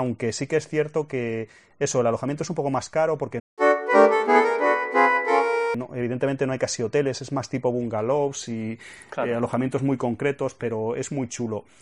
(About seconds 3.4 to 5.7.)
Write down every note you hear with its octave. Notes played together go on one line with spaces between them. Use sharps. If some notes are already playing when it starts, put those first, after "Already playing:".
D4 F#4 A4
B4
A3 D4 G4 A#4
A4
B3 E4 G#4
A4
A#4
D4 F#4 A4 B4
C4 F4 G#4 B4
C#4 F4 A4 A#4